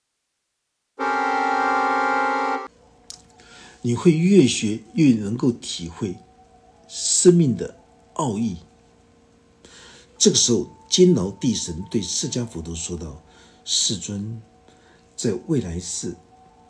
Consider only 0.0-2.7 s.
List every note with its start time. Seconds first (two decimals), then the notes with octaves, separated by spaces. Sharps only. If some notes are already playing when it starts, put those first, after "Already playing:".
0.99 C4 C#4 G4 A4 A#4 C5